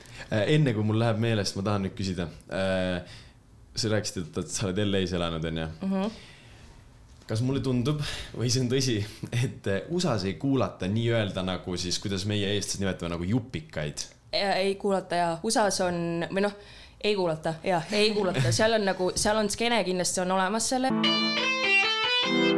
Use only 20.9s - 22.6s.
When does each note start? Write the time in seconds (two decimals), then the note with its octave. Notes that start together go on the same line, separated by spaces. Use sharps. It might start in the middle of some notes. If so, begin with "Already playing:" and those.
Already playing: E3 A3 E4
21.04 D5
21.38 B4
21.44 C5
21.64 G4
21.84 A4
22.04 B4
22.24 E3 G3 B3 C5